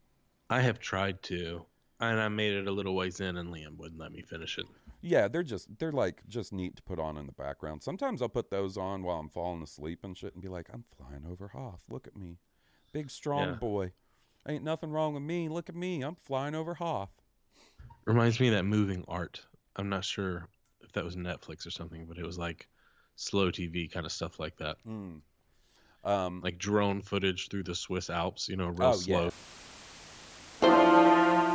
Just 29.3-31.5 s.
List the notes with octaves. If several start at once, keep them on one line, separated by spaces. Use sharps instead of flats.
D3 F3 A3 E4 C5 F5